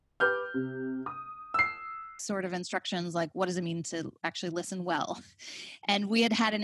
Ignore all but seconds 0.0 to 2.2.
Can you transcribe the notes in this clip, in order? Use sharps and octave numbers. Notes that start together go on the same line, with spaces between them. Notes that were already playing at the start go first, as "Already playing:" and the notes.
G4 B4 D6 F6 G6
C3
D#6
E6 C7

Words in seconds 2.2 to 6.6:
sort of instructions like what does it mean to actually listen well? And we had had an